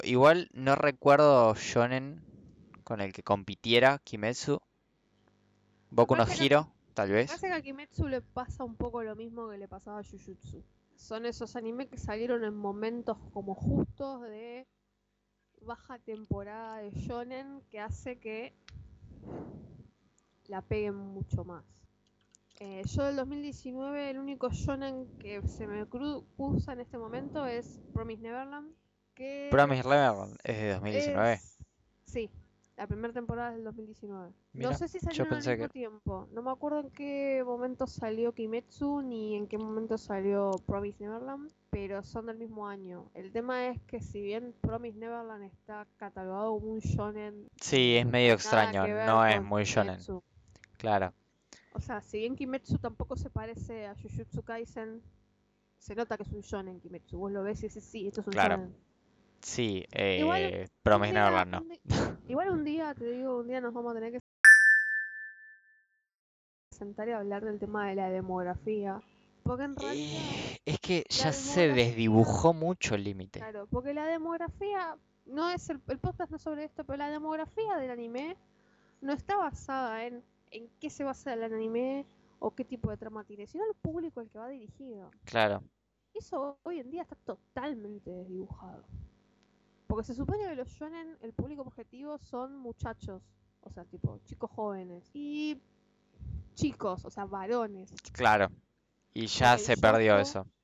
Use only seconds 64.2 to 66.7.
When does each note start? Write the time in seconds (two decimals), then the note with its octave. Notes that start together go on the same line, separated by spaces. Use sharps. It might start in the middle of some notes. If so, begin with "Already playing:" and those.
64.45 G6 A6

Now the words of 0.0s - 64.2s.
Igual no recuerdo shonen con el que compitiera Kimetsu. Boku no que- Hero, tal vez. parece que a Kimetsu le pasa un poco lo mismo que le pasaba a Jujutsu. Son esos animes que salieron en momentos como justos de baja temporada de shonen que hace que la peguen mucho más. Eh, yo del 2019 el único shonen que se me cru- cruza en este momento es Promise Neverland. Que Promise Neverland es de 2019. es- Sí, la primera temporada es del 2019. Mira, no sé si salieron al mismo que- tiempo. No me acuerdo en qué momento salió Kimetsu ni en qué momento salió Promise Neverland, pero son del mismo año. El tema es que si bien Promise Neverland está catalogado como un shonen, Sí, es medio extraño, no es muy shonen, Kimetsu. claro. O sea, si bien Kimetsu tampoco se parece a Jujutsu Kaisen, se nota que es un shonen Kimetsu. Vos lo ves y dices, sí, esto es un Claro. shonen. Sí, eh, Igual, Promise Neverland no. Igual un día, te digo, un día nos vamos a tener que